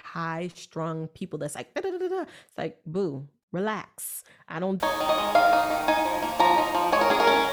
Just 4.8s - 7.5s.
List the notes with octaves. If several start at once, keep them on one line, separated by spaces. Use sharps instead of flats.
D#4 C#5
D#3
D#5
G#3
D#3 F5
D#4
D#3
D#4 G#5
F3
A#3
F3 A#5
D#4
F3
G#3 C#5
A#4
C#4 G#4
A#4
C#4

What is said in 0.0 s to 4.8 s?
high strung people that's like, it's like, boo, relax. I don't